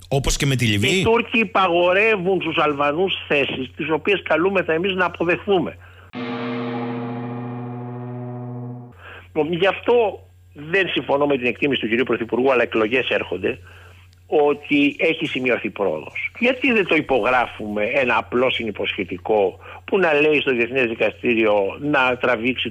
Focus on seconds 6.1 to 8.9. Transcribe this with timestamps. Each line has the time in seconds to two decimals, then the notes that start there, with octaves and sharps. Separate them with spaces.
6.15 B2 A#3